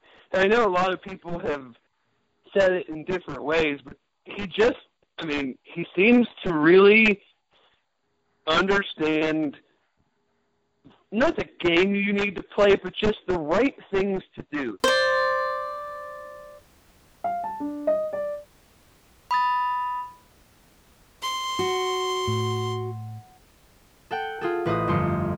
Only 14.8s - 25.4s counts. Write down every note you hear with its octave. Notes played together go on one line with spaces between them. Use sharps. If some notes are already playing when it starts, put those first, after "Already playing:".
C5 D5
F5
A5
D4
D#5
D5
B5 D#6 A6
C6
F#4
A2
A4 F#5 G5
F4 G#4 A4
A1 B4 C5 D#5 D#6
G1 F2 A3 C6 C#7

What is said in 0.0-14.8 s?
I know a lot of people have said it in different ways, but he just. I mean, he seems to really understand not the game you need to play, but just the right things to do.